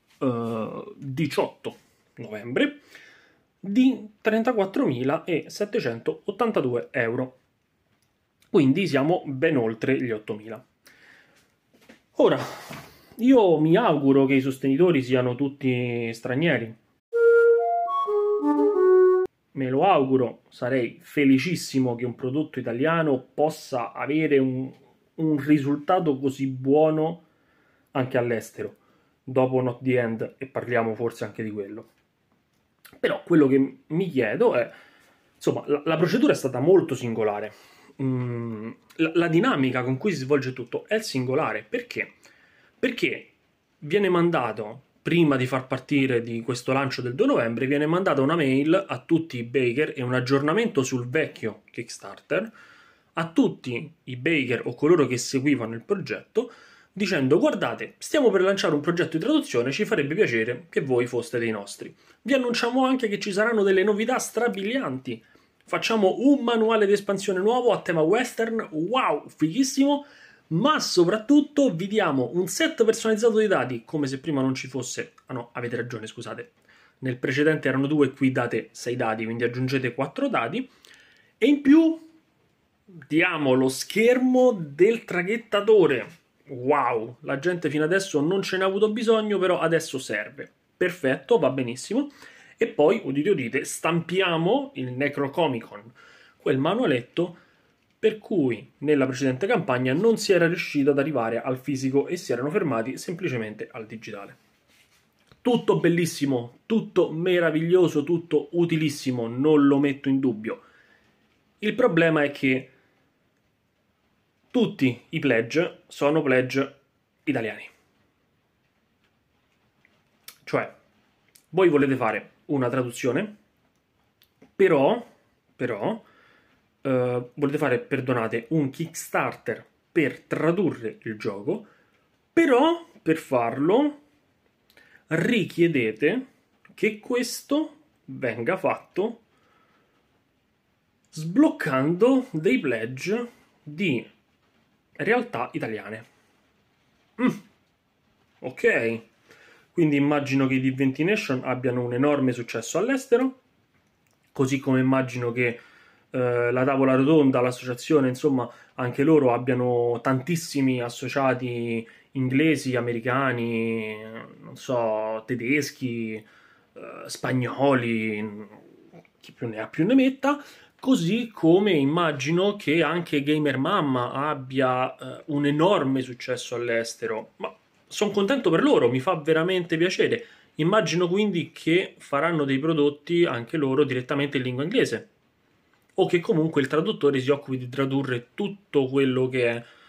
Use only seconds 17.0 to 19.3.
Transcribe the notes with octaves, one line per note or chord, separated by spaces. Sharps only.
A#4
F5
C#6
G#4
D4
G#4
F#4